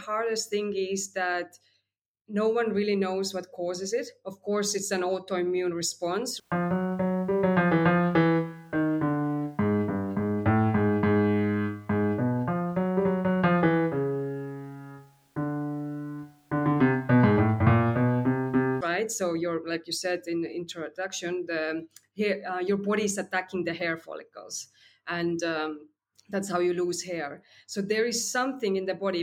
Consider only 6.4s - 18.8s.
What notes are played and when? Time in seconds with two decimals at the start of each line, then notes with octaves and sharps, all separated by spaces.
6.52 F3
6.71 F#3
6.99 F#3
7.28 G3
7.43 F#3
7.57 F3
7.71 E3
7.85 F3
8.15 E3
8.73 D#3
9.01 D3
9.59 G#2
9.88 G2
10.17 G#2
10.46 A2
10.74 G#2
11.03 G#2
11.89 G#2
12.18 B2
12.48 F3
12.76 F#3
12.97 G3
13.05 F#3
13.25 F#3
13.44 F3
13.63 E3
13.92 C#3
15.36 D3
16.51 D3
16.66 D3
16.80 C3
17.09 B2
17.23 G#2
17.38 A2
17.60 A2
17.67 A#2
17.96 B2
18.25 C3
18.54 C3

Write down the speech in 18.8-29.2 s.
right? So you're, like you said in the introduction, the hair, uh, your body is attacking the hair follicles, and um, that's how you lose hair. So there is something in the body,